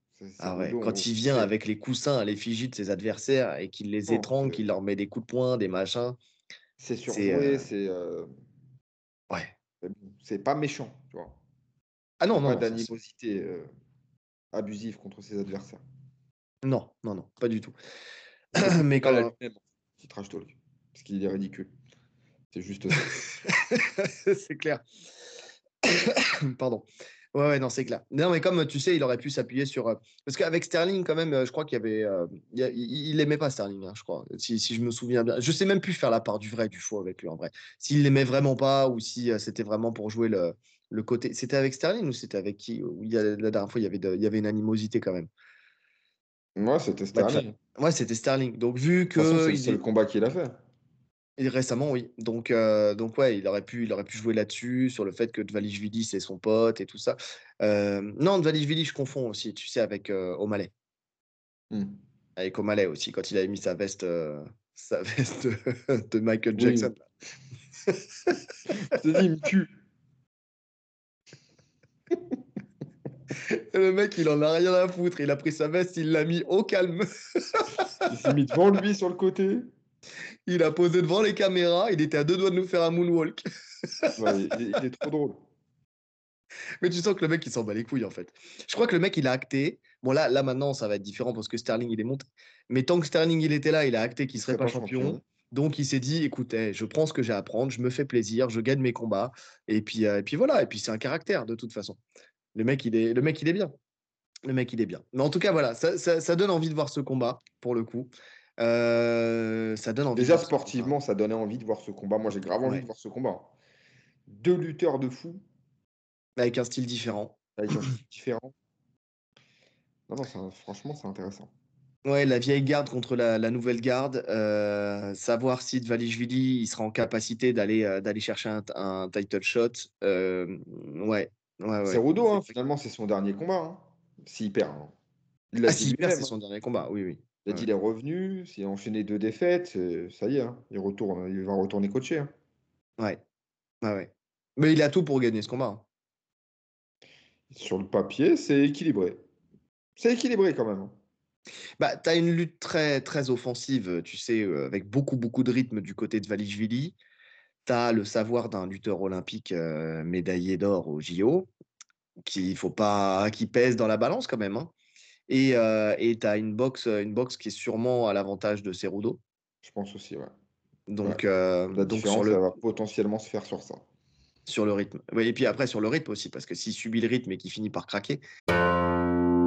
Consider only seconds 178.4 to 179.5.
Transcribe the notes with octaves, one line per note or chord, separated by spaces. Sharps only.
F2 F3